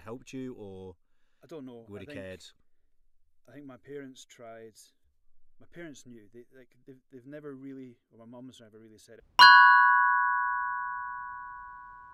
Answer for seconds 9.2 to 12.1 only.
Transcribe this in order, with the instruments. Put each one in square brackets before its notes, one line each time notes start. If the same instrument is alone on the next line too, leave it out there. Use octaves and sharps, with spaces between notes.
[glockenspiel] B5 C#6 F#6 G#6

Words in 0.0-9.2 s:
have helped you, or I don't know. would I have think, cared? I think my parents tried. My parents knew. They like they've they've never really, or my mum's never really said